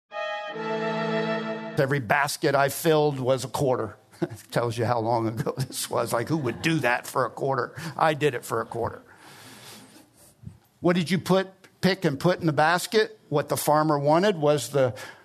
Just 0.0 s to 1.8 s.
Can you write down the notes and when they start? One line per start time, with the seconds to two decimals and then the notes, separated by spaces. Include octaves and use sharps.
0.12 D#5 E5 G#5
0.52 D3 E3 A3 A#4 E5 A5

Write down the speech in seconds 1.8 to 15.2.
Every basket I filled was a quarter. Tells you how long ago this was. Like, who would do that for a quarter? I did it for a quarter. What did you put, pick, and put in the basket? What the farmer wanted was the